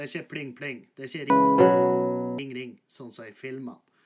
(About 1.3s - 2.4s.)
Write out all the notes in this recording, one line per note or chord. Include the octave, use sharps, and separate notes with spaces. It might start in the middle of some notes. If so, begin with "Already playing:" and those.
Already playing: C#3 E3 G#3 B4
B2 F#3